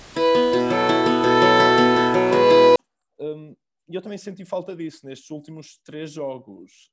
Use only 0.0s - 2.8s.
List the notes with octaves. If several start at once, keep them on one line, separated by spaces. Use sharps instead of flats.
E4 B4
B3
B2
F#3 A4
E4
B3
B2 A4
F#3
E4
B3
B2
F#3
G#3 B4
E4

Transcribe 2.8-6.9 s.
Um, e eu também senti falta disso nestes últimos três jogos.